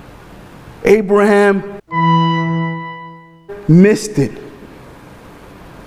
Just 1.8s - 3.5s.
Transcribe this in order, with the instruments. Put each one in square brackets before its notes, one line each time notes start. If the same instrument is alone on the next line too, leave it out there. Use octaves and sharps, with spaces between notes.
[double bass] E3 [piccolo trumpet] B5